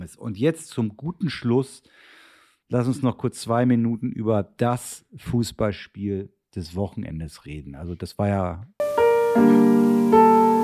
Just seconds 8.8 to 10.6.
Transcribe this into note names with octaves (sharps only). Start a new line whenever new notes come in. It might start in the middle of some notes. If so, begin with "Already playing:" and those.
Already playing: D5
A#4
D3 G3 A#3
A4